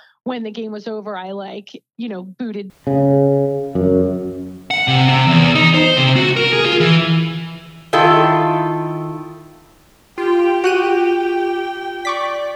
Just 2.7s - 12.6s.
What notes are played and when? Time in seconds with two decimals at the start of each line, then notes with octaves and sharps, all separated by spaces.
2.87 C#3
3.75 F#2
4.71 F#5
4.88 C3
5.09 C3
5.27 E2
5.55 D#4
5.74 C5
5.97 C3
6.16 F#4
6.37 A#4
6.53 G#4
6.66 F4
6.80 E3
7.93 D#3 E4 F4 A4
10.18 F4 G4 G5
10.64 F#4 G5 F#6 D#7
12.05 D5 C#6 D6 B6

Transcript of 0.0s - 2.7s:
when the game was over, I like, you know, booted